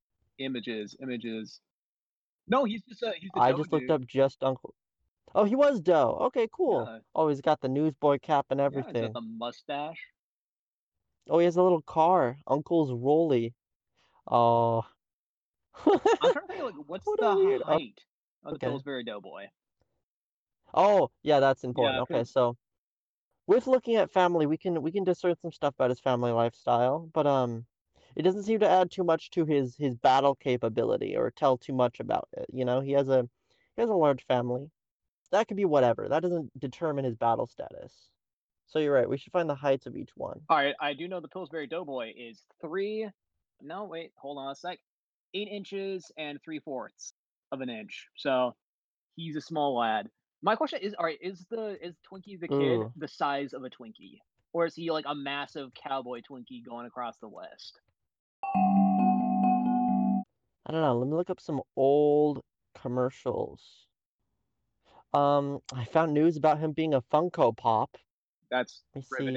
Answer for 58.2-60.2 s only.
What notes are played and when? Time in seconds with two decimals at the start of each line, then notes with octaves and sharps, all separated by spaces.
58.43 G5
58.55 G3 F#5
58.77 G3
58.98 B3 F#5
59.20 G3
59.43 B3 F#5
59.66 B3
59.88 G3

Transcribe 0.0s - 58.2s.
images, images. No, he's just a. He's a I just looked up just Uncle. Oh, he was dough. Okay, cool. Yeah, Oh, he's got the newsboy cap and yeah, he's got everything. the mustache. Oh, he has a little car. Uncle's Rolly. Oh. I'm trying to think like what's What the weird- height of the okay. Pillsbury Doughboy. Oh, yeah, that's important. Yeah, Okay, so with looking at family, we can we can discern some stuff about his family lifestyle, but um, it doesn't seem to add too much to his his battle capability or tell too much about it. You know, he has a he has a large family. That could be whatever. That doesn't determine his battle status. So you're right. We should find the heights of each one. All right, I do know the Pillsbury Doughboy is three. No, wait, hold on a sec. Eight inches and three fourths of an inch. So he's a small lad. My question is: All right, is the is Twinkie the kid Ooh. the size of a Twinkie, or is he like a massive cowboy Twinkie going across the West?